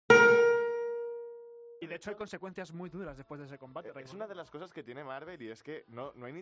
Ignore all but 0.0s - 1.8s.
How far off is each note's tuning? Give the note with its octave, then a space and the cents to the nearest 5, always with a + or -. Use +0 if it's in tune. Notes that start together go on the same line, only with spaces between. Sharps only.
A#4 +20